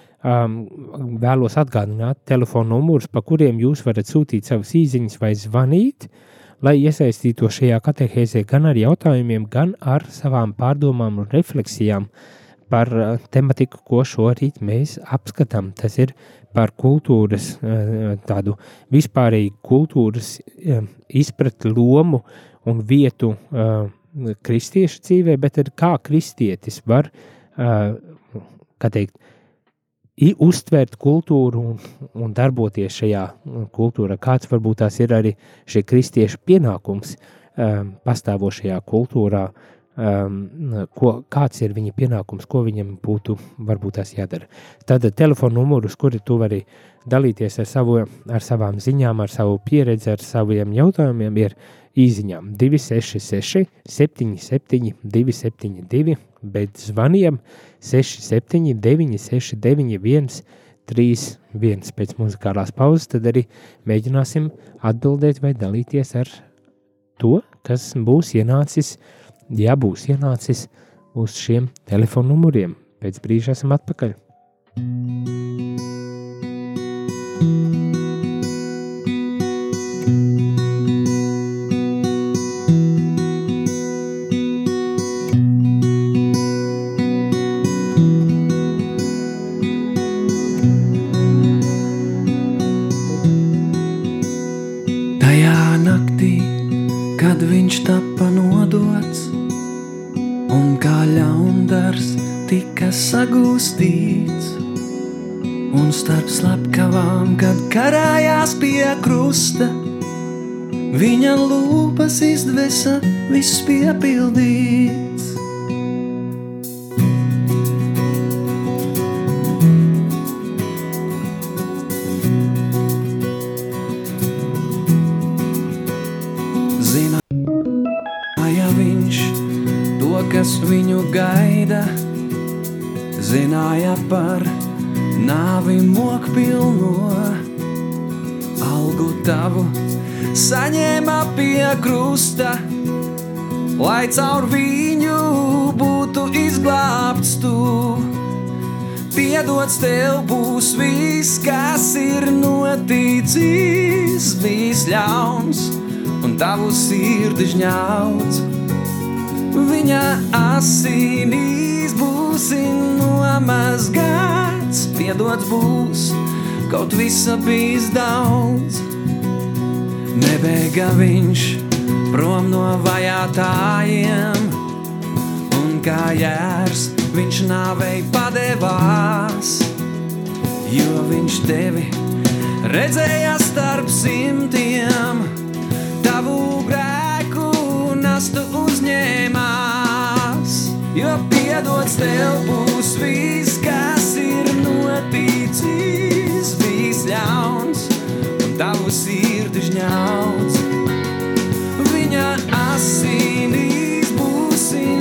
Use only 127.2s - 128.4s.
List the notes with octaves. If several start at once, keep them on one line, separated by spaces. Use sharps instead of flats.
C#3
D#4
B3
E5
G#5
G#6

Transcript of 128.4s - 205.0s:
Saņēma pie krusta, lai caur viņu būtu izglābts tu. Piedots tev būs viss, kas ir noticis, viss ļauns un tavu sirdi žņauts. Viņa asinīs būsi nomazgāts, piedots būs, kaut visa bijis daudz. Nebēga viņš prom no vajātājiem, un kā jērs viņš nāvei padevās, jo viņš tevi redzēja starp simtiem, tavu grēku nastu uzņēmās, jo piedots tev būs viss, kas ir noticis, viss ļauns un tavu sirdi žņauts. Viņa asinīs būsi